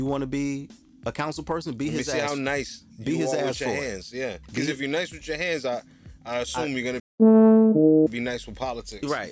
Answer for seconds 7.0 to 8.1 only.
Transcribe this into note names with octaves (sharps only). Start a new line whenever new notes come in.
A3
D#3